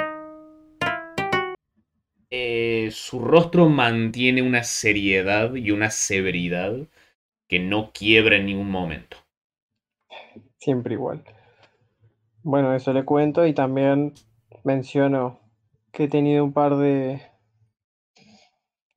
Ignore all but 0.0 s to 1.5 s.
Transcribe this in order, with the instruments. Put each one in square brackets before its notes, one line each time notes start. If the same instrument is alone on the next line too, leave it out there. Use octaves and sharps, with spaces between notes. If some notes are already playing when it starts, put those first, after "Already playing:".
Already playing: [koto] D#4
E4 F4
G4
F#4